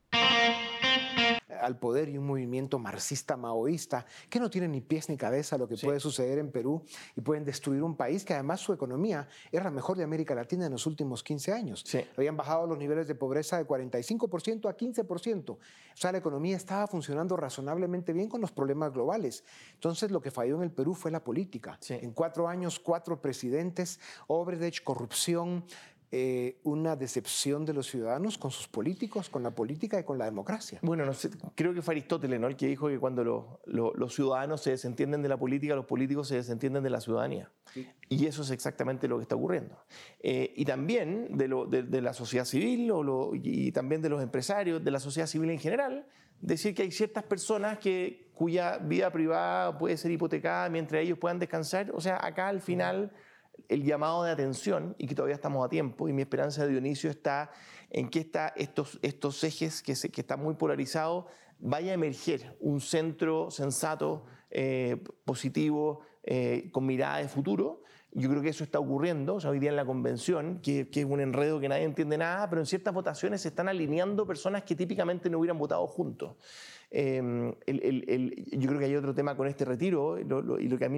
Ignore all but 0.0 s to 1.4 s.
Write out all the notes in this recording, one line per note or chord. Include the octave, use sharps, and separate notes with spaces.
A#3
C4
A#3
C4
A#3